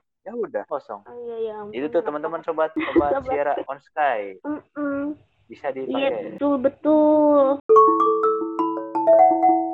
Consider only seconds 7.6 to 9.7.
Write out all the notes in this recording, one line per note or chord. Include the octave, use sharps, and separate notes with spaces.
A4
C#6
E4
D6
A4
A4 E6
E4
E4 B5
C#5
E4 A5
E5
C#5
F#5
E4
F#5
E4